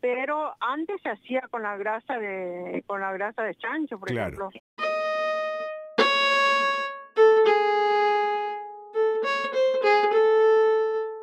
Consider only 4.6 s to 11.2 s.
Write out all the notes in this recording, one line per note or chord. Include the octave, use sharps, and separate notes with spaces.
D#5
C#5
A4
G#4
A4
C#5
C5
G#4
A4